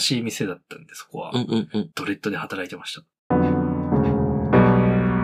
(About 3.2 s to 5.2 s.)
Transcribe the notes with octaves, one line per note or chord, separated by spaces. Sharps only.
F2 D3 F#3 B3
E1 D2 C#3
B1 B2 G3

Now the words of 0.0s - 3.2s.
しい店だったんで、そこはう。んうんうん。ドレッドで働いてました。